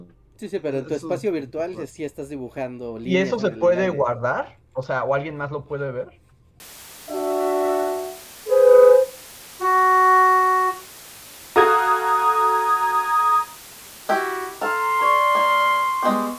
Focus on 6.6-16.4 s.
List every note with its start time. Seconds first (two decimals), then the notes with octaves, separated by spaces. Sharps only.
7.10 D4 F#4 E5
8.48 G#4 B4 C5
9.60 F#4
11.56 F#4 A4 F5 A#5 D#6 G#6
14.09 E4 F#4 G4
14.61 A4 F5 A#5 C6
15.01 C#5 D5
15.35 A#3
16.03 G3 G#3 B3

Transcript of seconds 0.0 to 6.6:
Sí, sí, pero en tu espacio virtual sí estás dibujando. ¿Y eso se puede guardar? O sea, ¿o alguien más lo puede ver?